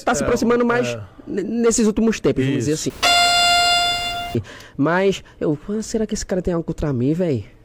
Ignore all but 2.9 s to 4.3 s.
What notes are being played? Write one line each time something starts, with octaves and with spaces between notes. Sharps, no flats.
F5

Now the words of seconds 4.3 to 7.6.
assim. Mas, eu, será que esse cara tem algo contra mim, velho?